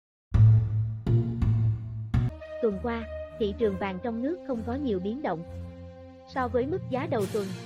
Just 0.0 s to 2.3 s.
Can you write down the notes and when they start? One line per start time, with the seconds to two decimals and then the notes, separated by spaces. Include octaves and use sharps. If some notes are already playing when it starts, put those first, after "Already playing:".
0.34 A2
1.07 A#2
1.42 A2
2.14 B2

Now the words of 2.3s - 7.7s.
Tuần qua, thị trường vàng trong nước không có nhiều biến động. So với mức giá đầu tuần,